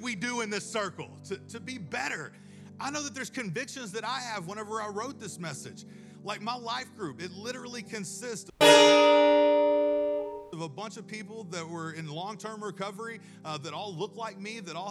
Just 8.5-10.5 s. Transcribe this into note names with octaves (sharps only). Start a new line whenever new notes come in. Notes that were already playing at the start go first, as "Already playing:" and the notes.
D4 G#4 A#4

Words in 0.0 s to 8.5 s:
we do in this circle to, to be better? I know that there's convictions that I have whenever I wrote this message. Like my life group, it literally consists